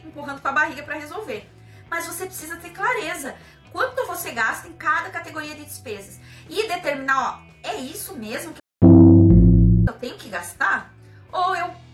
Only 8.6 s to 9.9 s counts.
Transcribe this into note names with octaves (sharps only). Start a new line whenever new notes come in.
G2 F3 C4 E4
A1 A2 F3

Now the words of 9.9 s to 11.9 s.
eu tenho que gastar? Ou eu